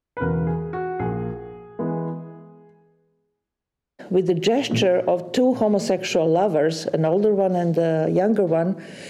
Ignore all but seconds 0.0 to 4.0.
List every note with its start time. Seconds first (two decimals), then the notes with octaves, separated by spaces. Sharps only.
0.17 B4
0.20 E1 E2 C#3 A#4
0.47 G#4
0.73 F#4
0.99 A#1 A#2 A#3 G#4
1.79 E3 G#3 B3